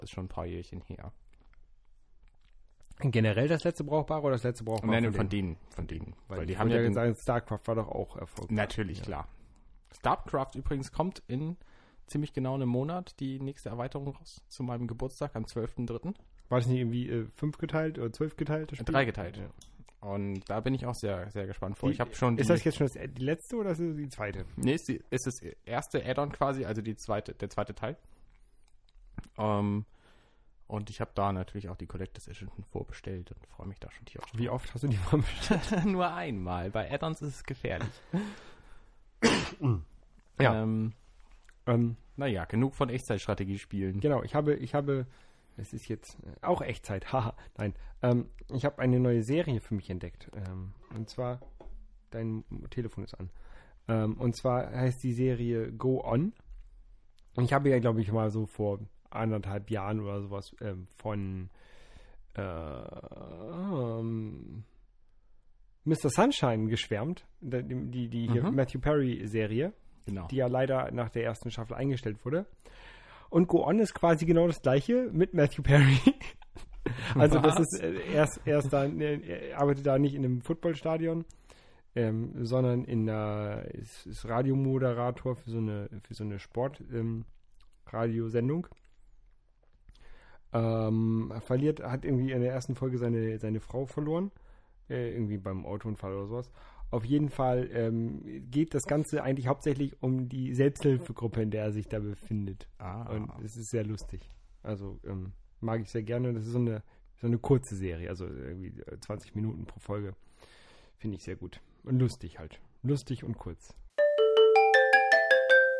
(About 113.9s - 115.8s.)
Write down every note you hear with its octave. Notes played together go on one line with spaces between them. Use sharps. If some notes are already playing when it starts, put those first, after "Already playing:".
D5
A4
A4
G5
C5 A6
G5 G#6
E5 A6
C5 G#6
C5 G6